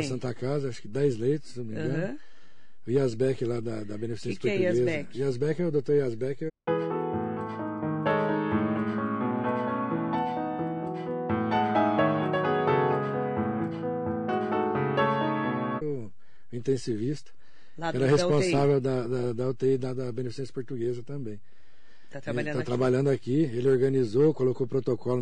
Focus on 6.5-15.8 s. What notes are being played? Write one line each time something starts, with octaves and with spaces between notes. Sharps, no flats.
E3 G#4 B4
B3 F#4 A4
A2
A3
D#4
D#3
G#3 A4 C#5
D#4
A2
G#3
C#4
B2
A3 B4 D#5
C#4
E3
B3 F#5 A5
D#4
E3
F#3
B3
A2
G#3 F#5 A5
D#4 E5 G#5
D#3 C#5 E5
F#3
C#5
B3 G#4 B4
C#3 F#4 A4
G#3 G#4
B3
A2
E3
B3
A2
G#3 F#4
D#4 F#4 A4
C#3
A3 A4 C#5
D#4
B2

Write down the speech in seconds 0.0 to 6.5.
da Santa Casa, acho que 10 leitos, se não me engano. Uhum. O Yasbeck lá da, da Beneficência que Portuguesa. Que é Yasbeck? Yasbeck é o doutor Yasbeck, é